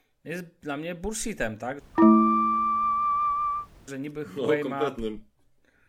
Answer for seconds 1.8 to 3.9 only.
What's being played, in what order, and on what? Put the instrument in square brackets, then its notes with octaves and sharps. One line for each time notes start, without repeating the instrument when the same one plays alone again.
[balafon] A3 E4 [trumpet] D6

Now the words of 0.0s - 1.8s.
jest dla mnie bullshitem, tak?